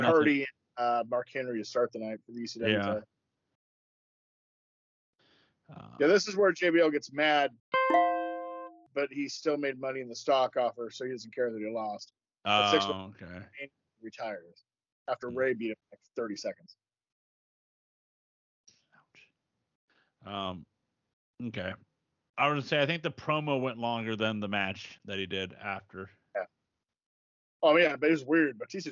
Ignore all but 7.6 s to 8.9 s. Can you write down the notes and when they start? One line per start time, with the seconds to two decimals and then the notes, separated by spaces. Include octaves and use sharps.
7.74 C5
7.90 E4 F5